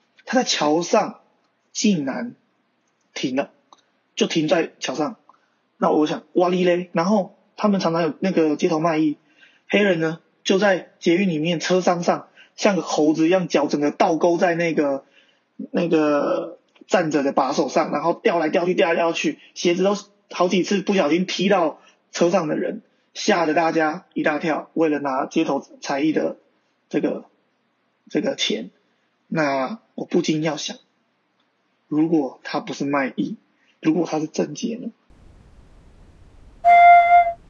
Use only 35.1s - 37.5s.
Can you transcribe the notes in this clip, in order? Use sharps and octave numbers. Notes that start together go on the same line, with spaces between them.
F5